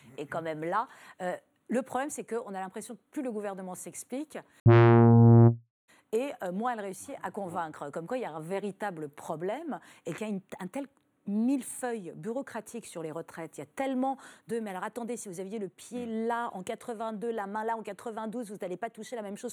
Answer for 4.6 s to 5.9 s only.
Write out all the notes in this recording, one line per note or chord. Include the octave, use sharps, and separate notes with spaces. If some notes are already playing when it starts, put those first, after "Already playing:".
A#2